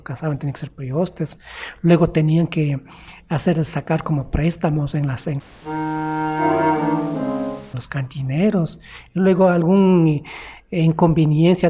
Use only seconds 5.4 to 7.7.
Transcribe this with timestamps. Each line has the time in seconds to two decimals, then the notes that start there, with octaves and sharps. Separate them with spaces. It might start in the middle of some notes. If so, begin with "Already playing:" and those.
5.65 D#3
6.39 F#2 E4 F4
6.75 E3 A3 D4
7.13 C#3 G#3 C4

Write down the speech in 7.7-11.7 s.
los cantineros. luego algún inconveniencia